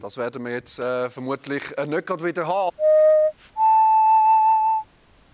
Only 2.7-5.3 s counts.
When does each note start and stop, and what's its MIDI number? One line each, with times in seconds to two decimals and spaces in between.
2.80 3.27 75
3.57 4.78 81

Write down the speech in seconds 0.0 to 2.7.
Das werden wir jetzt äh, vermutlich äh, nicht gerade wieder haben.